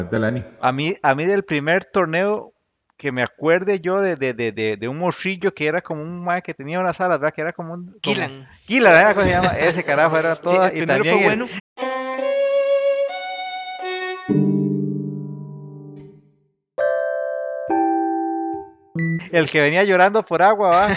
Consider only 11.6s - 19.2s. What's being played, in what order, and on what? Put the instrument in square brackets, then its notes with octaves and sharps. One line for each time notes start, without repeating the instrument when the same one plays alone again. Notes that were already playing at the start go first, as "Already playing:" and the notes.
[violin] C4
C#5
F#5
F#4
[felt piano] D3 D#3 G3 G#3
[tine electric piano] C5 D5 E5 G6
E4 G4 G5 A5
E3 B6